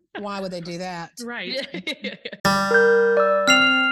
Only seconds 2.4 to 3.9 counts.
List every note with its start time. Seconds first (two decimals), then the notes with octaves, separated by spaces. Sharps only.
2.45 G3
2.71 A#4 G6
3.17 D5 E6
3.48 C4 F6 C7 F7